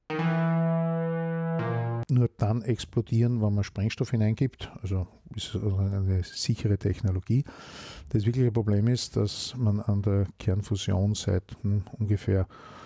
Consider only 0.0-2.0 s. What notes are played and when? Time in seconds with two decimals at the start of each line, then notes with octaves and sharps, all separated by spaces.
0.10 D#3
0.19 E3
1.59 A#2